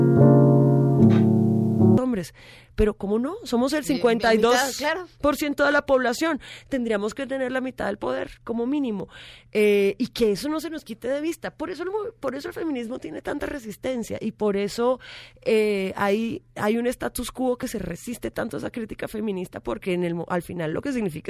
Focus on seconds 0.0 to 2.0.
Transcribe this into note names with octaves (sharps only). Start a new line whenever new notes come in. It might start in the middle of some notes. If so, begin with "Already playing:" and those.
Already playing: C#3 F3 A#3 F4
C#3 F3 A#3 D4 F4
A2 F#3 A3
A2 F#3 A3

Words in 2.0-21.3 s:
hombres. Pero ¿cómo no? Somos el Sí, 52% mitad, claro. por ciento de la población. Tendríamos que tener la mitad del poder, como mínimo. Eh, y que eso no se nos quite de vista. Por eso el, por eso el feminismo tiene tanta resistencia y por eso eh, hay, hay un status quo que se resiste tanto a esa crítica feminista, porque en el, al final lo que significa